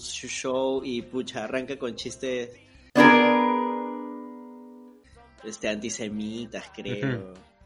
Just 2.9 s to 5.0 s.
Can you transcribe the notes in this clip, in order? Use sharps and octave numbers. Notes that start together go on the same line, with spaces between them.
B3 D4 G#4 A#4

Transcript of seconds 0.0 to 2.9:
su show y pucha, arranca con chistes